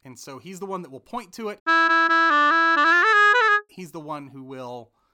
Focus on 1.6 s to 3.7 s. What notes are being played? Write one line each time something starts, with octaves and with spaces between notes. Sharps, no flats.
E4
E4
E4
D4
E4
D4
E4
F4
A4
G#4
B4
A4
G#4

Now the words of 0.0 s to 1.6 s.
And so he's the one that will point to it.